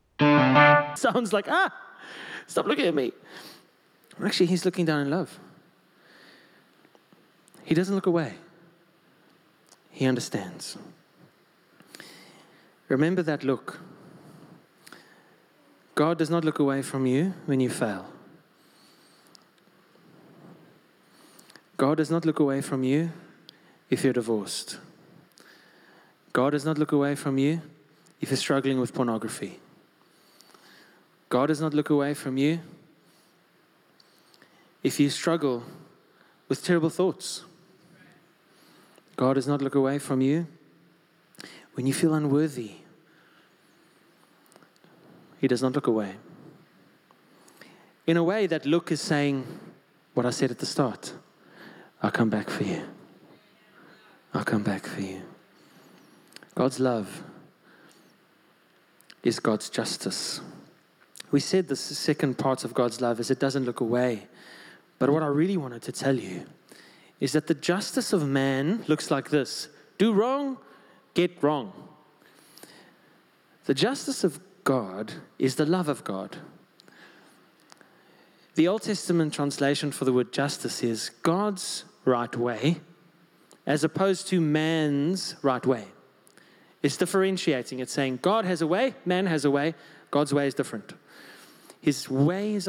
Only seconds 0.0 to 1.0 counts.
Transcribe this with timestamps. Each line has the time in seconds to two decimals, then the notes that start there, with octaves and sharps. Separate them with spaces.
0.21 D3 D4
0.38 C3
0.55 D3 D4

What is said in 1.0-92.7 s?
sounds like, ah, stop looking at me. Actually, he's looking down in love. He doesn't look away, he understands. Remember that look. God does not look away from you when you fail. God does not look away from you if you're divorced. God does not look away from you if you're struggling with pornography. God does not look away from you. If you struggle with terrible thoughts, God does not look away from you. When you feel unworthy, He does not look away. In a way, that look is saying what I said at the start I'll come back for you. I'll come back for you. God's love is God's justice. We said the second part of God's love is it doesn't look away. But what I really wanted to tell you is that the justice of man looks like this do wrong, get wrong. The justice of God is the love of God. The Old Testament translation for the word justice is God's right way as opposed to man's right way. It's differentiating. It's saying God has a way, man has a way, God's way is different. His ways